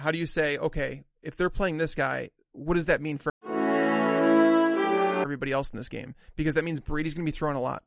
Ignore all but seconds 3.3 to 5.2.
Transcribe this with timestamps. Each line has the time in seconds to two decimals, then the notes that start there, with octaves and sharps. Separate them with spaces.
3.46 E3 A3 C#4 E4 F#4
4.11 E4
4.77 F#3 A3 D4 G4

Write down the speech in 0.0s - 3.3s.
How do you say, okay, if they're playing this guy, what does that mean for